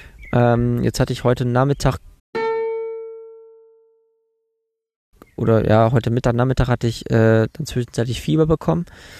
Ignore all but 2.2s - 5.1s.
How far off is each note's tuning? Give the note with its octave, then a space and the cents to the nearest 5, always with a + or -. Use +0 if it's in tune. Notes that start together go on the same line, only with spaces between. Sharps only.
A4 +40